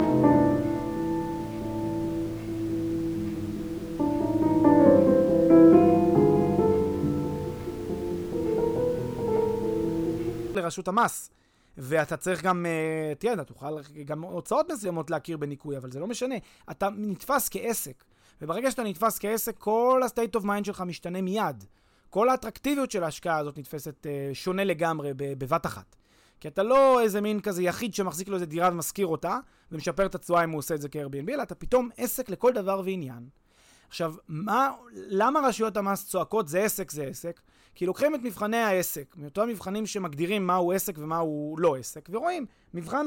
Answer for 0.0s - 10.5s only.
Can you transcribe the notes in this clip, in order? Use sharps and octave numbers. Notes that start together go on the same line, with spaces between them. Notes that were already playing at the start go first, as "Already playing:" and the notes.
Already playing: E2 F3 A3 D#4
C3
D4
E2
A2
A2
E3
E3
A2
A2
E3
E3
A2
A2
E3
E3
G#2
G#2
E3
E3
A2 D4
A2 D#4
E3 D#4
E3 D4
C#4
G2 C4
G2 C4
E3
E3 E4
G2 F4
F3
D3 G#4
G2
F2 A4
F3
D3
F2
A#2
A#2
F3
F3
E2 A#4
A4
E2 A#4
B2 B4
B2
G#2 A#4
A4
A#4
G#2
E3 A4
E3
A#2
A#2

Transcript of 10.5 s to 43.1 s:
לרשות המס. ואתה צריך גם, אה, תראה, אתה תוכל גם הוצאות מסוימות להכיר בניכוי, אבל זה לא משנה. אתה נתפס כעסק. וברגע שאתה נתפס כעסק, כל ה-state of mind שלך משתנה מיד. כל האטרקטיביות של ההשקעה הזאת נתפסת uh, שונה לגמרי בבת אחת. כי אתה לא איזה מין כזה יחיד שמחזיק לו איזה דירה ומשכיר אותה, ומשפר את התשואה אם הוא עושה את זה כ-Airbnb, אלא אתה פתאום עסק לכל דבר ועניין. עכשיו, מה, למה רשויות המס צועקות זה עסק זה עסק? כי לוקחים את מבחני העסק, מאותם מבחנים שמגדירים מהו עסק ומהו לא עסק, ורואים מבחן